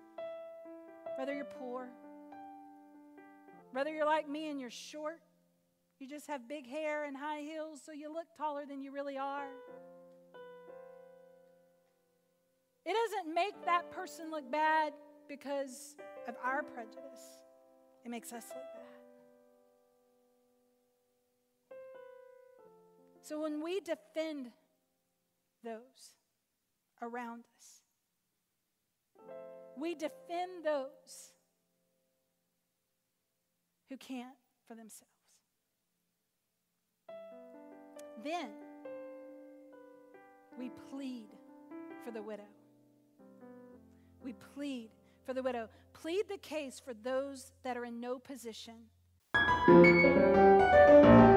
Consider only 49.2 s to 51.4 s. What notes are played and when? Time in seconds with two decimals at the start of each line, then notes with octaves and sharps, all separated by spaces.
49.35 G#6
49.48 B5
49.68 F3
49.84 C#7
50.04 C#4
50.16 G3
50.34 G4
50.59 F#5
50.73 D5
50.87 D4
51.03 A#1
51.18 G4